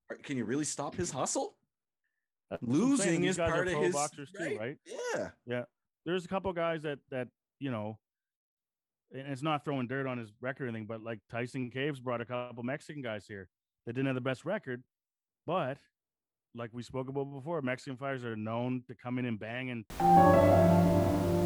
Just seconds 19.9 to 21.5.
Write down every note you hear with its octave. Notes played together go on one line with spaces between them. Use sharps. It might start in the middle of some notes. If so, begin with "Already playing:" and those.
F3 G5
G2 C#5
G2 E5
F3 F5
F3
G2
G2
F3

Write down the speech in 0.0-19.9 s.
can you really stop his hustle? That's what I'm saying. Losing is part of his boxers too, right? Yeah. Yeah. There's a couple guys that that you know, and it's not throwing dirt on his record or anything, but like Tyson Caves brought a couple Mexican guys here that didn't have the best record, but like we spoke about before, Mexican fighters are known to come in and bang and